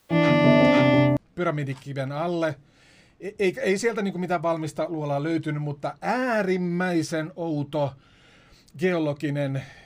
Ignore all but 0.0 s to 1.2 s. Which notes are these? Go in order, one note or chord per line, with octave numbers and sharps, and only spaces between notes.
E3 D4
G1
G1
C4
C3
C3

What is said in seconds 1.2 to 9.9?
pyramidikiven alle. E- Ei, ei sieltä niinku mitään valmista luolaa löytynyt, mutta äärimmäisen outo geologinen